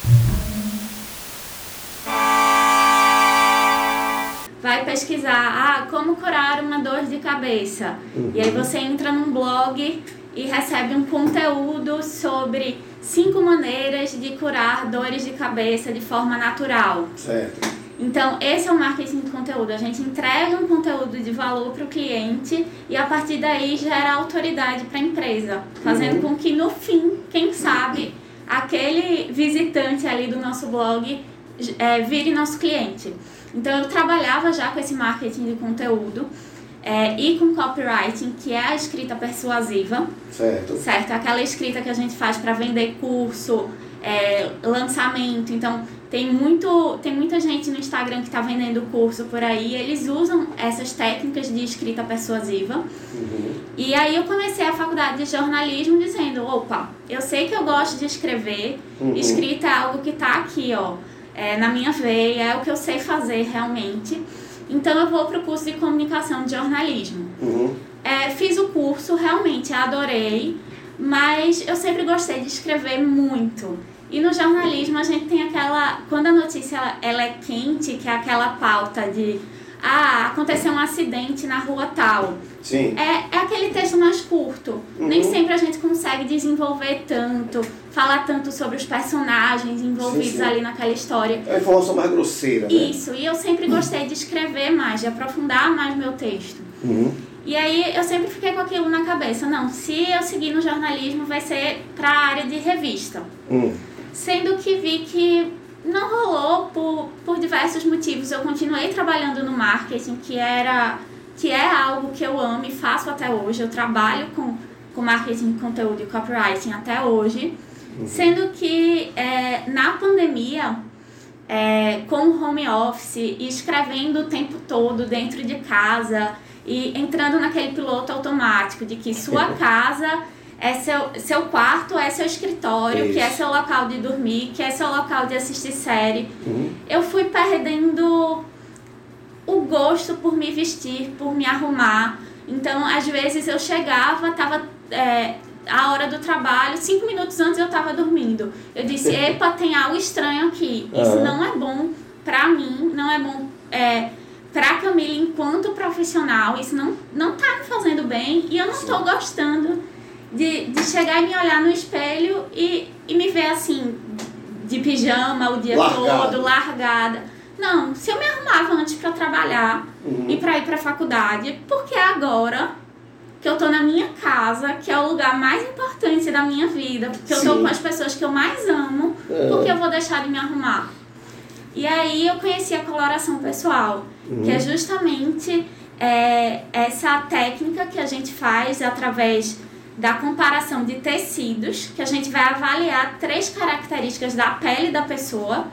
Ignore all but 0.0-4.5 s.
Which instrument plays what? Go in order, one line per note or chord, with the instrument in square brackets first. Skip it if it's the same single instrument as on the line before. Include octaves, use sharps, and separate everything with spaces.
[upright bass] A#2
G#3 A3
[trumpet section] A3 C#4 G5 B5 D6